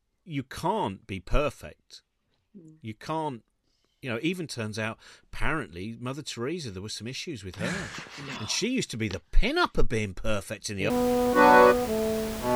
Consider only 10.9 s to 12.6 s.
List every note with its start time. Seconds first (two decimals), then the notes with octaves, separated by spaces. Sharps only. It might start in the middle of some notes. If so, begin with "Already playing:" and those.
Already playing: B3
11.34 F#3 B3 D4 F#4 B4
11.86 A3
12.39 B2